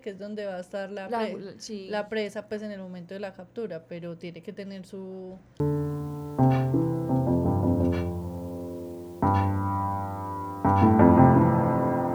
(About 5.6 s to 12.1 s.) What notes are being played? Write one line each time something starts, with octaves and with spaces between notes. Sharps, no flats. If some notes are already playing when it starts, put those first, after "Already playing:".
Already playing: D3
C3
E3
C3
F2
G2
F2
F2
G2
G2
A2
F2
C3
E3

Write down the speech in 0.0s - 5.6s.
que es donde va a estar la, La- pre- la- sí. la presa pues en el momento de la captura, pero tiene que tener su,